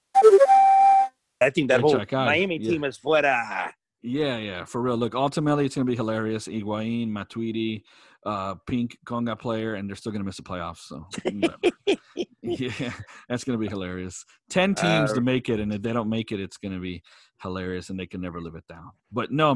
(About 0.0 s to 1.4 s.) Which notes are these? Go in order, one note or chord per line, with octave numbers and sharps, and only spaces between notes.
G5
A4
G4
C#5
G5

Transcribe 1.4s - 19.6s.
I think that whole Miami yeah. team is fuera. Yeah, yeah, for real. Look, ultimately, it's gonna be hilarious. Higuaín, Matuidi, uh, Pink Conga player, and they're still gonna miss the playoffs. So, yeah, that's gonna be hilarious. Ten teams Uh, to make it, and if they don't make it, it's gonna be hilarious, and they can never live it down. But no,